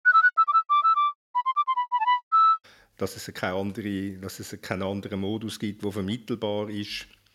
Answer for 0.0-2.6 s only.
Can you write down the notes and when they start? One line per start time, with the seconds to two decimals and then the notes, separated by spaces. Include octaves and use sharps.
0.06 F#6
0.13 E6
0.23 F#6
0.37 E6
0.48 D6
0.53 E6
0.70 D6
0.83 E6
0.96 D6
1.35 B5
1.46 C6
1.56 D6
1.67 C6
1.76 B5
1.92 B5
2.00 A5
2.06 B5
2.32 E6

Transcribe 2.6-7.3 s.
Dass es, keine andere, keinen anderen Modus gibt, der vermittelbar ist.